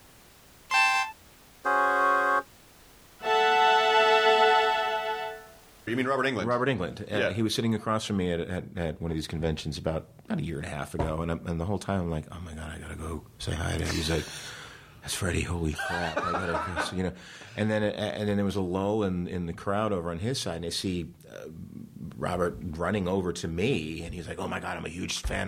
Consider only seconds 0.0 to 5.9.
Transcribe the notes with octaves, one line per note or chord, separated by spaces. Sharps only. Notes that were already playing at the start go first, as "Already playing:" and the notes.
G5 A5 C6
C#4 F#4 G#4 C5
A4 E5 F#5 A5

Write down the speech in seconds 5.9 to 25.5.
You mean Robert Englund? Robert Englund. Uh, Yeah. He was sitting across from me at, at, at one of these conventions about, about a year and a half ago, and, I'm, and the whole time I'm like, oh my god, I gotta go say hi to him. He's like, that's Freddy. Holy crap! I gotta, you know. And then and then there was a lull in, in the crowd over on his side, and I see uh, Robert running over to me, and he's like, oh my god, I'm a huge fan